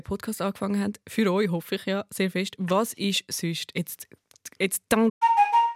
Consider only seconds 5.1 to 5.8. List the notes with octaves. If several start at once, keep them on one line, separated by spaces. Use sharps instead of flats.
A#5
G#5
A#5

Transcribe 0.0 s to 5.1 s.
Podcast angefangen haben. Für euch hoffe ich ja sehr fest. Was ist sonst jetzt, jetzt dang,